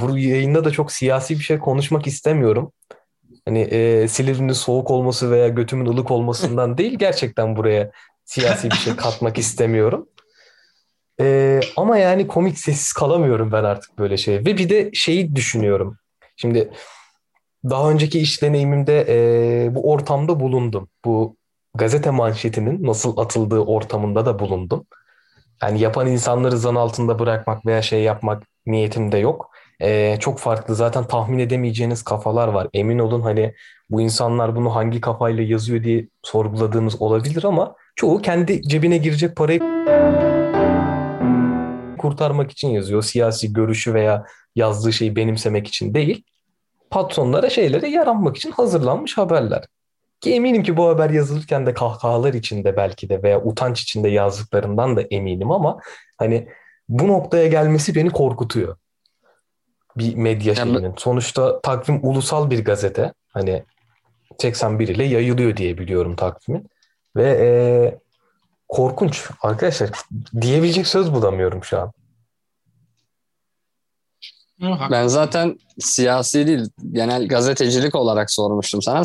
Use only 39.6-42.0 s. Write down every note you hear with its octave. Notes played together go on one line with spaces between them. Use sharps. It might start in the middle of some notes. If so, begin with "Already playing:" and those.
Already playing: E4
F2 D3 D4
D4
E4
F2 D3 G4
E2 B2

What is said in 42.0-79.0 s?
kurtarmak için yazıyor. Siyasi görüşü veya yazdığı şeyi benimsemek için değil. Patronlara şeylere yaranmak için hazırlanmış haberler. Ki eminim ki bu haber yazılırken de kahkahalar içinde belki de veya utanç içinde yazdıklarından da eminim ama hani bu noktaya gelmesi beni korkutuyor. Bir medya Yani- şeyinin. Sonuçta takvim ulusal bir gazete. Hani 81 ile yayılıyor diye biliyorum takvimin. Ve eee, korkunç arkadaşlar. Diyebilecek söz bulamıyorum şu an. Ben zaten siyasi değil, genel gazetecilik olarak sormuştum sana.